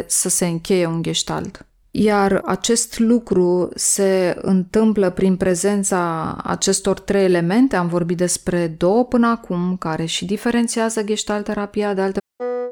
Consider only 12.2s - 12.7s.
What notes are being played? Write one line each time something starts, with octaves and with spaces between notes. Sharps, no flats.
B3